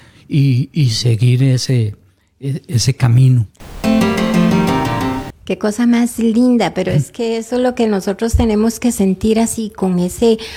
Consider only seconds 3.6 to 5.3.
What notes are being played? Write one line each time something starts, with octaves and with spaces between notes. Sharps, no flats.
A3 C4
G3 A#3
F3 A3
F3 A3
D#3 G3
C3 D#3
A#2 D3
C3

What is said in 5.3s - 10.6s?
Qué cosa más linda, pero es que eso es lo que nosotros tenemos que sentir así, con ese